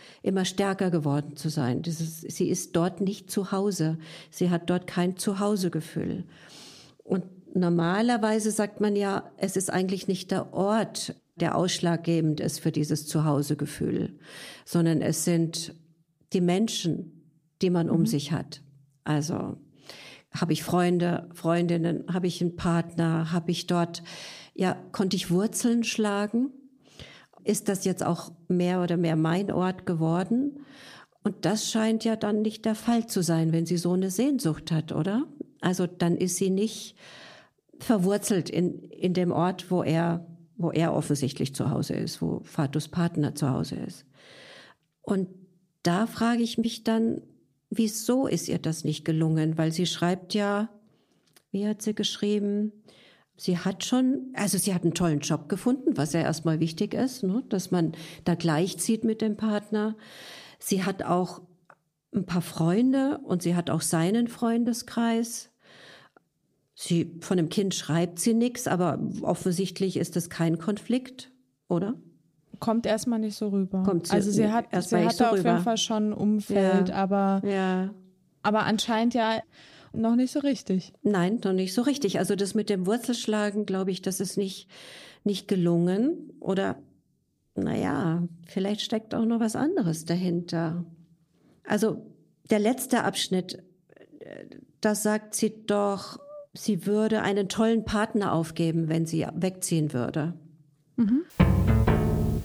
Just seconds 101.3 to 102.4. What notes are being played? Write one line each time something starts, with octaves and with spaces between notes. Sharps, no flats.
C2 F#2 F3
C#2 A2
D#1 G#1 G2 A3